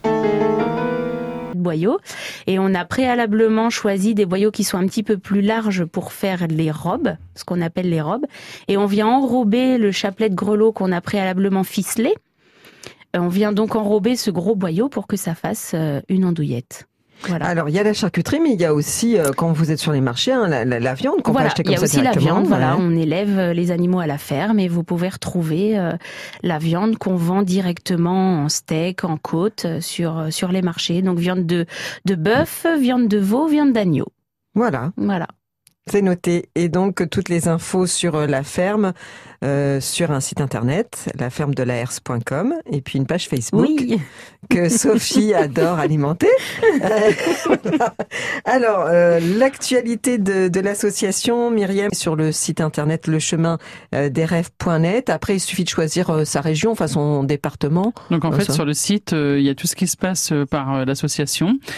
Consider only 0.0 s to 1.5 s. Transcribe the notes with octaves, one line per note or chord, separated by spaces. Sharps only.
D#3 A3 A4
G#3 G#4
D#3
A3 A4
E3 A#3 A#4
B3 B4